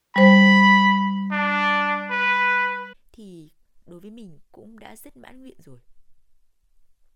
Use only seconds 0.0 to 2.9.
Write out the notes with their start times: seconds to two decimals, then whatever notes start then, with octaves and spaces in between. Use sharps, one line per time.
0.16 G3 C5 B5
1.32 D4
2.11 B4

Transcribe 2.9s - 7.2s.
thì đối với mình cũng đã rất mãn nguyện rồi.